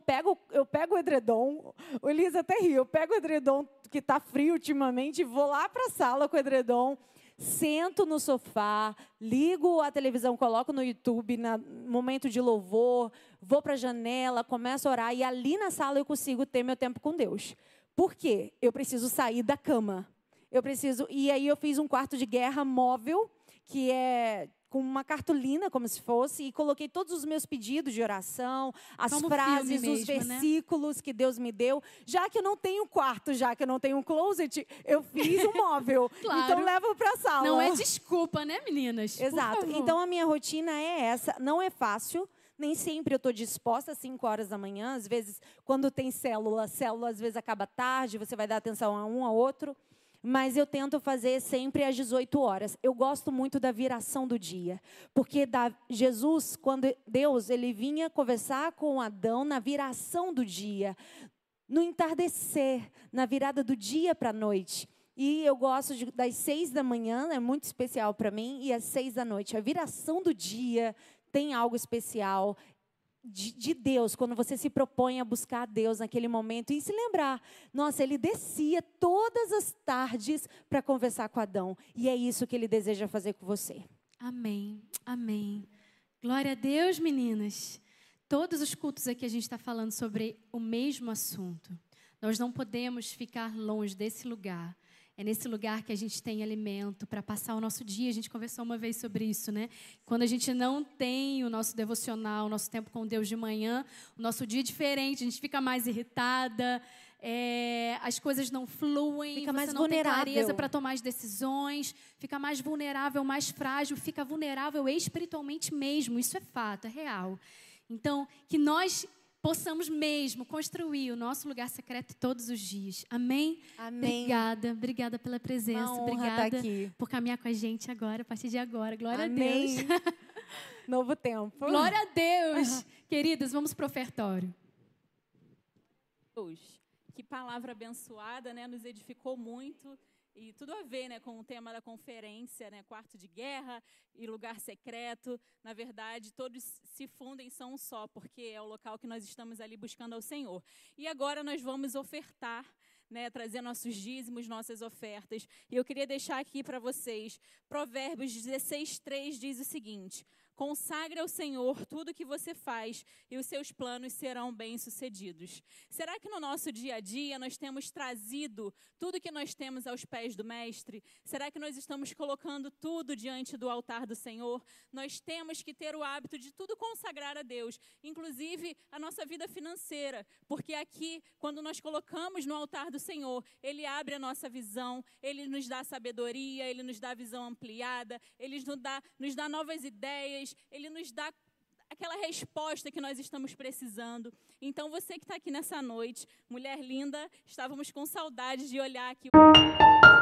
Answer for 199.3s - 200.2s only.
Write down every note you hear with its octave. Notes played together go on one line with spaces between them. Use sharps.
D#4
F7
A5
F6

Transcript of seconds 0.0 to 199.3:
Pego, eu pego o edredom. O Elisa até riu. Eu pego o edredom que está frio ultimamente e vou lá para a sala com o edredom. Sento no sofá, ligo a televisão, coloco no YouTube, no momento de louvor, vou para a janela, começo a orar e ali na sala eu consigo ter meu tempo com Deus. Por quê? Eu preciso sair da cama. Eu preciso. E aí eu fiz um quarto de guerra móvel, que é com uma cartolina, como se fosse, e coloquei todos os meus pedidos de oração, as Como frases, os mesmo, né? versículos que Deus me deu. Já que eu não tenho quarto, já que eu não tenho um closet, eu fiz um móvel. Claro. Então levo para a sala. Não é desculpa, né, meninas? Exato. Então a minha rotina é essa. Não é fácil. Nem sempre eu estou disposta às 5 horas da manhã. Às vezes, quando tem célula, célula às vezes acaba tarde, você vai dar atenção a um a outro. Mas eu tento fazer sempre às 18 horas. Eu gosto muito da viração do dia. Porque da, Jesus, quando Deus ele vinha conversar com Adão na viração do dia, no entardecer, na virada do dia para a noite. E eu gosto de- das seis da manhã, é muito especial para mim, e às seis da noite. A viração do dia tem algo especial de, de Deus, quando você se propõe a buscar a Deus naquele momento e se lembrar, nossa, ele descia todas as tardes para conversar com Adão. E é isso que ele deseja fazer com você. Amém, amém. Glória a Deus, meninas. Todos os cultos aqui a gente está falando sobre o mesmo assunto. Nós não podemos ficar longe desse lugar. É nesse lugar que a gente tem alimento para passar o nosso dia. A gente conversou uma vez sobre isso, né? Quando a gente não tem o nosso devocional, o nosso tempo com Deus de manhã, o nosso dia é diferente, a gente fica mais irritada, é, as coisas não fluem, Fica você mais não tem vulnerável. clareza para tomar as decisões, fica mais vulnerável, mais frágil, fica vulnerável espiritualmente mesmo. Isso é fato, é real. Então, que nós possamos mesmo construir o nosso lugar secreto todos os dias. Amém? Amém. Obrigada, obrigada pela presença. Uma honra obrigada estar aqui. por caminhar com a gente agora, a partir de agora. Glória Amém. a Deus. Novo tempo. Glória a Deus. Queridas, vamos pro ofertório. Deus. Que palavra abençoada, né? Nos edificou muito e tudo a ver, né, com o tema da conferência, né, quarto de guerra e lugar secreto. Na verdade, todos se fundem são um só, porque é o local que nós estamos ali buscando ao Senhor. E agora nós vamos ofertar, né, trazer nossos dízimos, nossas ofertas. E eu queria deixar aqui para vocês, Provérbios 16:3 diz o seguinte: Consagre ao Senhor tudo que você faz e os seus planos serão bem-sucedidos. Será que no nosso dia a dia nós temos trazido tudo que nós temos aos pés do Mestre? Será que nós estamos colocando tudo diante do altar do Senhor? Nós temos que ter o hábito de tudo consagrar a Deus, inclusive a nossa vida financeira, porque aqui, quando nós colocamos no altar do Senhor, Ele abre a nossa visão, Ele nos dá sabedoria, Ele nos dá visão ampliada, Ele nos dá, nos dá novas ideias, Ele nos dá aquela resposta que nós estamos precisando. Então, você que está aqui nessa noite, mulher linda, estávamos com saudade de olhar aqui